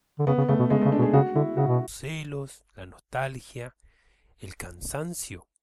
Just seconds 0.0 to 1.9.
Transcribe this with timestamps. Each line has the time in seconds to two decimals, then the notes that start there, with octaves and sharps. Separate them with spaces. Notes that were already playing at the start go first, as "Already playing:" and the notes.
0.19 D3
0.27 C#3 B3
0.38 C#3
0.48 C#3 A3
0.59 B2
0.70 C#3 G#3
0.81 A3
0.85 C#3
0.92 D4
0.99 B2
1.02 G#4
1.13 C#3 F#4
1.35 D3 E4
1.57 C#3 F#4
1.67 B2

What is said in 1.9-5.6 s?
celos, la nostalgia, el cansancio.